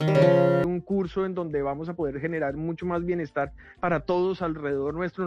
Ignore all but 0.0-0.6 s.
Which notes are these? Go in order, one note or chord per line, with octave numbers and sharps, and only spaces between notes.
D#3
G3
C#3
F3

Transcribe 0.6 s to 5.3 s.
un curso en donde vamos a poder generar mucho más bienestar para todos alrededor nuestro.